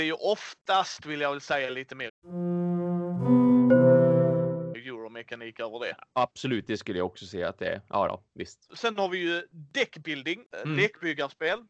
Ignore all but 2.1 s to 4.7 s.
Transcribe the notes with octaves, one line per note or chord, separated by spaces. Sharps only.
F3
C3 B3
C3 E3 C5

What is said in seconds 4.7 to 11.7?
euromekanik över det. Absolut, det skulle jag också säga att det är. Ja, då, visst. Sen har vi ju deckbuilding, eh, Mm. lekbyggarspel.